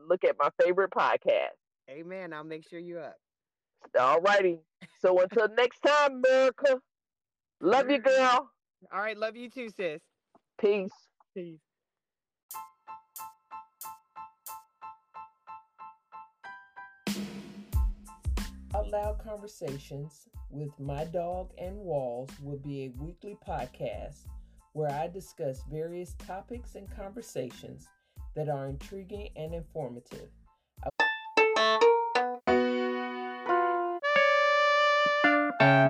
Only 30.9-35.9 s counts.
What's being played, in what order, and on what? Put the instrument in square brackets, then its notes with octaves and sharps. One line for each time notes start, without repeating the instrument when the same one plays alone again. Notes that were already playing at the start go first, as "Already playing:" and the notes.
[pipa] A5
A4
A3
A#4
B3
[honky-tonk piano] B3 F#4
[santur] F4 B4
[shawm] D5
[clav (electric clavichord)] C#5
[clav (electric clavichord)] D4 [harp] F5
[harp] C#3 C#5 E5 [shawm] G5 [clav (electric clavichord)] A5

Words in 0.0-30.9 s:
look at my favorite podcast. Amen. I'll make sure you're up. All righty. So until next time, America. Love you, girl. All right. Love you too, sis. Peace. Peace. Loud Conversations with My Dog and Walls will be a weekly podcast where I discuss various topics and conversations that are intriguing and informative. I